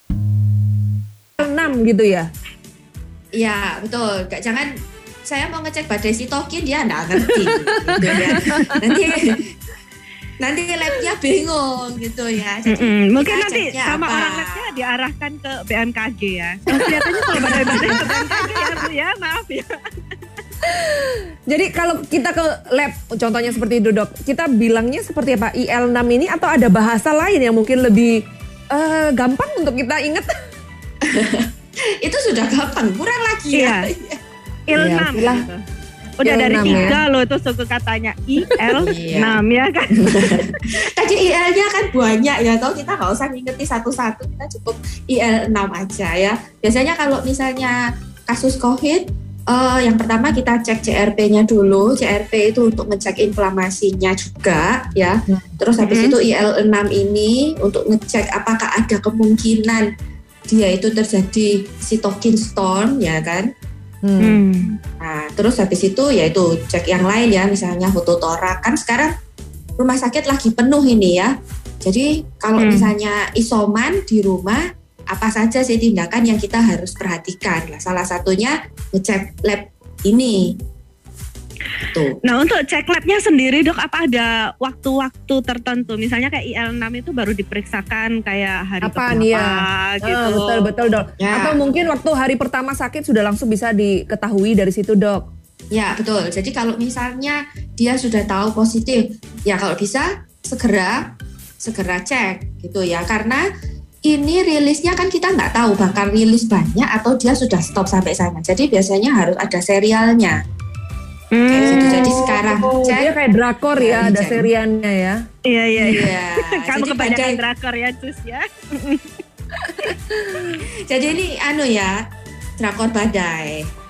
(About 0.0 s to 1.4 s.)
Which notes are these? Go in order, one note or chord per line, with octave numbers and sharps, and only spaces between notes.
G#2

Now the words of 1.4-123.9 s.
IL6 gitu ya. Iya betul. Gak jangan saya mau ngecek badai sitokin dia nggak ngerti gitu ya. Nanti nanti labnya bingung gitu ya. Jadi Mm-mm. Mungkin kita nanti sama apa? orang labnya diarahkan ke BMKG ya. Oh, kelihatannya kalau badai-badai ke BMKG ya, Bu ya, maaf ya. Jadi kalau kita ke lab contohnya seperti itu dok, kita bilangnya seperti apa IL6 ini atau ada bahasa lain yang mungkin lebih eh, gampang untuk kita ingat? itu sudah gampang kurang lagi ya. IL6 Iya, gitu. Udah dari IL6 tiga loh itu suku katanya IL6 Iya. ya kan. Tadi IL-nya kan banyak ya, tau kita nggak usah ngingeti satu-satu, kita cukup IL6 aja ya. Biasanya kalau misalnya kasus COVID, eh, yang pertama kita cek CRP-nya dulu. CRP itu untuk ngecek inflamasinya juga ya. Terus habis Mhm. itu IL6 ini untuk ngecek apakah ada kemungkinan dia itu terjadi cytokine storm ya kan. Hmm. Nah, terus habis itu yaitu cek yang lain ya, misalnya fototorak. Kan sekarang rumah sakit lagi penuh ini ya. Jadi kalau Hmm. misalnya isoman di rumah, apa saja sih tindakan yang kita harus perhatikan? Nah, salah satunya ngecek lab ini. Tuh. Nah untuk cek labnya sendiri dok apa ada waktu-waktu tertentu misalnya kayak IL6 itu baru diperiksakan kayak hari Apaan, keberapa iya. gitu. Ah, betul betul dok. Ya. Atau mungkin waktu hari pertama sakit sudah langsung bisa diketahui dari situ dok. Ya, betul. Jadi kalau misalnya dia sudah tahu positif, ya kalau bisa segera segera cek gitu ya. Karena ini rilisnya kan kita nggak tahu bakal rilis banyak atau dia sudah stop sampai sana. Jadi biasanya harus ada serialnya. Kayak Hmm, gitu. Jadi sekarang Oh, cek. dia kayak drakor ya, ada cek. seriannya ya. Iya iya iya. Iya. Kamu jadi kebanyakan badai- drakor ya Cus ya. Jadi ini anu ya, drakor badai.